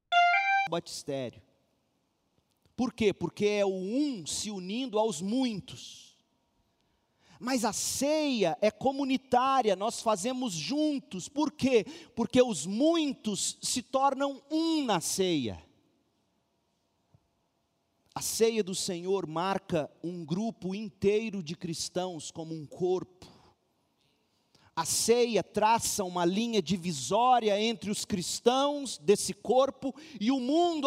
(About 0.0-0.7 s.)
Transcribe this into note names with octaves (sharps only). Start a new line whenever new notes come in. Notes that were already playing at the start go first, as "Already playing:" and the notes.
F5
G5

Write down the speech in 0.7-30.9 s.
batistério. Por quê? Porque é o um se unindo aos muitos. Mas a ceia é comunitária, nós fazemos juntos. Por quê? Porque os muitos se tornam um na ceia. A ceia do Senhor marca um grupo inteiro de cristãos como um corpo. A ceia traça uma linha divisória entre os cristãos desse corpo e o mundo